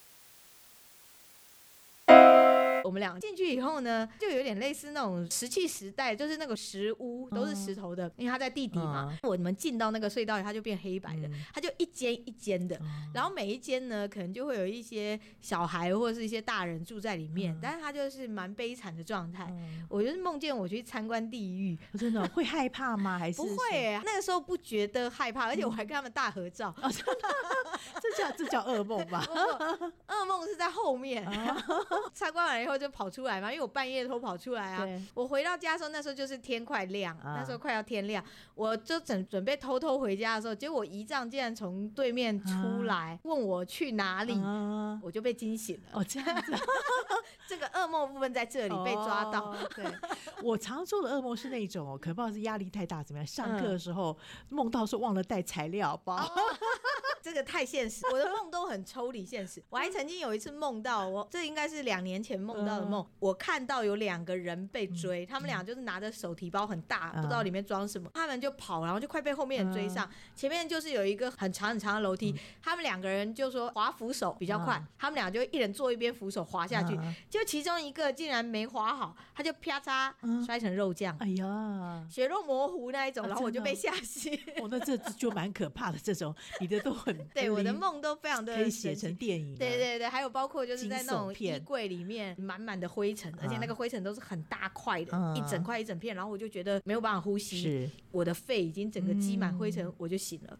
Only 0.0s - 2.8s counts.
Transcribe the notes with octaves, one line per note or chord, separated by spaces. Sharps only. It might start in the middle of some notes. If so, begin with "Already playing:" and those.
C4 E4 D#5 F5 F#5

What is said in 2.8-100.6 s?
我们俩进去以后呢，就有点类似那种石器时代，就是那个石屋都是石头的，因为它在地底嘛。我们进到那个隧道里，它就变黑白的，它就一间一间的，然后每一间呢，可能就会有一些小孩或者是一些大人住在里面，但是它就是蛮悲惨的状态。我就是梦见我去。参观地狱，真的 会害怕吗？还是不会？那个时候不觉得害怕，而且我还跟他们大合照。这叫这叫噩梦吧？噩梦是在后面。参观完以后就跑出来嘛，因为我半夜偷跑出来啊。我回到家的时候，那时候就是天快亮，那时候快要天亮，我就准准备偷偷回家的时候，结果姨丈竟然从对面出来问我去哪里，我就被惊醒了。哦，这样子，这个噩梦部分在这里被抓到。对，我常。做的噩梦是那种哦，可能不知道是压力太大怎么样。上课的时候梦到说忘了带材料包，哦、这个太现实。我的梦都很抽离现实。我还曾经有一次梦到我，这应该是两年前梦到的梦。我看到有两个人被追，他们俩就是拿着手提包很大，不知道里面装什么，他们就跑，然后就快被后面人追上。前面就是有一个很长很长的楼梯，他们两个人就说滑扶手比较快，他们俩就一人坐一边扶手滑下去，就其中一个竟然没滑好，他就啪嚓摔成肉酱，哎呀，血肉模糊那一种，然后我就被吓醒。哦，那这就蛮可怕的。这种你的都很很 对，我的梦都非常的可以写成电影。对对对，还有包括就是在那种衣柜里面满满的灰尘，而且那个灰尘都是很大块的，一整块一整片，然后我就觉得没有办法呼吸，是我的肺已经整个积满灰尘，我就醒了。